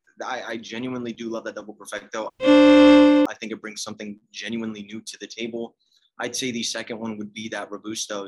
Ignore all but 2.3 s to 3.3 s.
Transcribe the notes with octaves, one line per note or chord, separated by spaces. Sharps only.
D4 C5